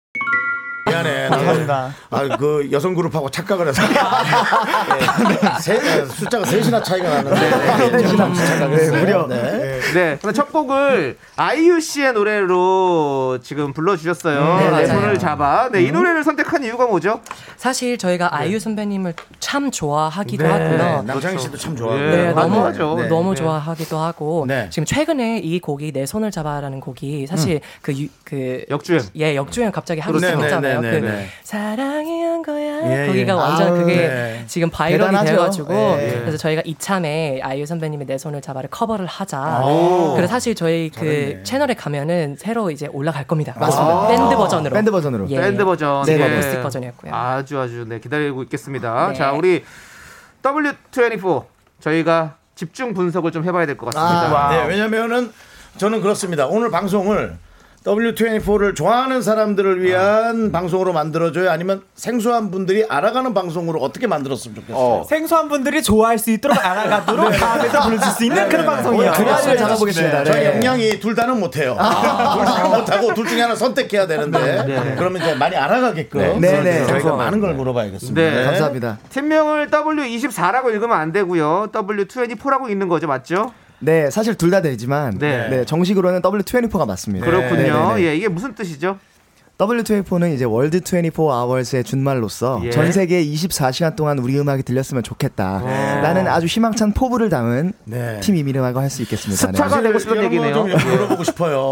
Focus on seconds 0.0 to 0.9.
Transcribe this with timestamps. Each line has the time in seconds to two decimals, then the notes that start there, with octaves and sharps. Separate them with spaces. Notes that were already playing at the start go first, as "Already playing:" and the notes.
0.15 C#7
0.21 C#6
0.27 F6
0.33 B6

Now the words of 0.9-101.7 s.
미안해. 감사합니다. 아, 그 여성 그룹하고 착각을 해서. 세, 숫자가 셋이나 차이가 나는데. 셋이나 착각했어요. 무려. 네. 네. 첫 곡을 아이유 씨의 노래로 지금 불러주셨어요. 네, 내. 손을 잡아. 네, 이 노래를 선택한 이유가 뭐죠? 사실 저희가 아이유 선배님을 참 좋아하기도 네. 하고요. 남창희 씨도 참 좋아하고. 예, 네, 너무. 네. 너무 네. 좋아하기도 하고 네. 지금 최근에 이 곡이 내 손을 잡아라는 곡이 사실 그 유- 그 역주행. 예, 역주행 갑자기 하고 네, 있었잖아요. 네, 네, 그 네. 사랑이 한 거야. 예, 거기가 예. 완전 아우, 그게 네. 지금 viral이 대단하죠. 돼가지고 예. 그래서 저희가 이참에 아이유 선배님의 내 손을 잡아를 커버를 하자. 오. 그래서 사실 저희 그 잘했네. 채널에 가면은 새로 이제 올라갈 겁니다. 맞습니다. 밴드 버전으로. 밴드 버전으로. 예. 밴드 버전. 네, 예. 어쿠스틱 버전이었고요. 아주 아주 네 기다리고 있겠습니다. 네. 자 우리 W24 저희가 집중 분석을 좀 해봐야 될 것 같습니다. 네, 왜냐면은 저는 그렇습니다. 오늘 방송을 W24를 좋아하는 사람들을 위한 방송으로 만들어줘요? 아니면 생소한 분들이 알아가는 방송으로 어떻게 만들었으면 좋겠어요? 생소한 분들이 좋아할 수 있도록 알아가도록 다음에서 불러줄 수 있는 그런 방송이에요. 네, 네, 네. 잡아보겠습니다. 저희 네. 역량이 둘 다는 못해요. 둘 다는 못하고 둘 중에 하나 선택해야 되는데 그러면 이제 많이 알아가게끔 네, 네. 저희가 많은 걸 물어봐야겠습니다. 네. 감사합니다. 팀명을 W24라고 읽으면 안 되고요. W24라고 읽는 거죠, 맞죠? 네, 사실 둘 다 되지만 네. 네. 정식으로는 W24가 맞습니다. 그렇군요. 네, 네, 네. 예, 이게 무슨 뜻이죠? W24는 이제 월드 24아워스의 준말로서 예. 전 세계에 24시간 동안 우리 음악이 들렸으면 좋겠다. 라는 아주 희망찬 포부를 담은 네. 팀 이름이라고 할 수 있겠습니다. 네. 스타가 되고 싶은 얘기네요. 거좀 물어보고 싶어요.